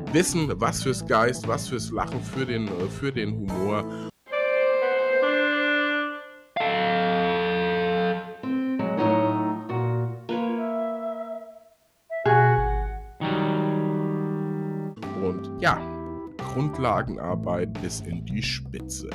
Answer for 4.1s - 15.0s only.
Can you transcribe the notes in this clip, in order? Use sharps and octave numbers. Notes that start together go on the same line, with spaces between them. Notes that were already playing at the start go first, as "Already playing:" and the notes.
C5 D5
B3
D4
A4 F5
C4
F#3 G#3
A2 F#3 A3 D#4 C#5 F#5
A#2 F#4
A#3 F4 B4 C#5
E5
E5
B2 F#4 G#4
G#1 F#5
D#3 F#3 G3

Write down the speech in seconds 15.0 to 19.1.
und ja, Grundlagenarbeit bis in die Spitze.